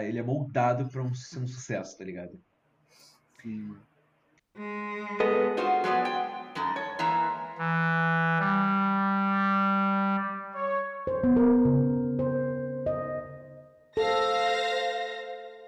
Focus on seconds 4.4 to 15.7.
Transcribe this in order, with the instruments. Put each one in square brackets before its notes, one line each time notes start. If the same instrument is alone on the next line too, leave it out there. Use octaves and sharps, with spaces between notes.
[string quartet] G#3
[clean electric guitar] B3 D#5 [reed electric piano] G#4 A4 B4
[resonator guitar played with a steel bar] D#4 F4 F#4 C5
F#3 G#3 B3 D5
G5
F#2 G#3 A3 D#4
C#5
E3 G#3 A#3 E5 A#5
[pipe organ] E3
G3
[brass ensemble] C#5
[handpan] C5
B3
A#4
C#3
C5
D#5
[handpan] A4 [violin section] C5 F5 A#6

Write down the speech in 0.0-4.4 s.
Ele é moldado pra um, ser um sucesso, tá ligado? Sim.